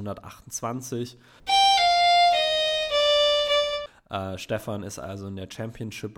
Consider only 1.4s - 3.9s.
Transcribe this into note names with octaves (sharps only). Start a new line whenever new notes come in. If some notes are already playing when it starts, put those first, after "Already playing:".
G5
F5
D#5
D5
D5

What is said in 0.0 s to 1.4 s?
128.